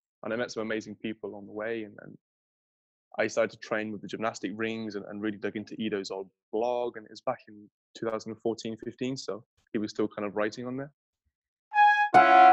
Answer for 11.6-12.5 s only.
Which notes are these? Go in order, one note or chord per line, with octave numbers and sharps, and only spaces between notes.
G#5
C#4 E4 F4 F#5 G#5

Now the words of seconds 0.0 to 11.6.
and I met some amazing people on the way. And, and I started to train with the gymnastic rings and, and, really dug into Ido's old blog. And it was back in 2014, 15. So he was still kind of writing on there.